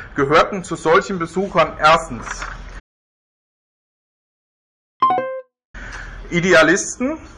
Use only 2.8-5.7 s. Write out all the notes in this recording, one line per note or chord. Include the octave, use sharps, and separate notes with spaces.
C6
F#5
C5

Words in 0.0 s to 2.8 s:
gehörten zu solchen Besuchern erstens